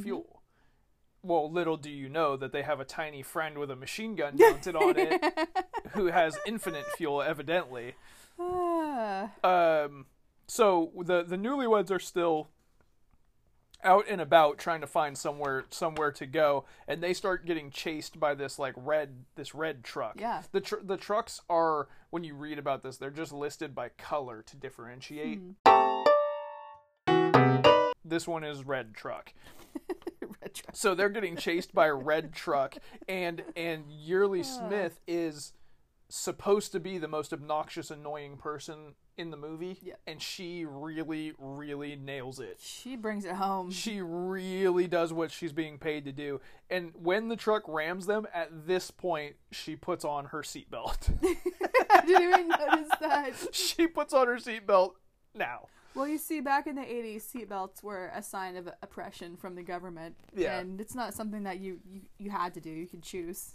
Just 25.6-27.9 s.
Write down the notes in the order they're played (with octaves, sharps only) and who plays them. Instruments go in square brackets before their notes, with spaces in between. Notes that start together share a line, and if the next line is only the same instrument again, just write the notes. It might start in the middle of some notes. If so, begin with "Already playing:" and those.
[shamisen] A3 C4 G4 [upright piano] A5 A#5 C#6
[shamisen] D5
[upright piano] E3 F#4
[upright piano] C3 [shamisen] G#3 B3
[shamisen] D#4 D5 [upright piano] B4 B5 F7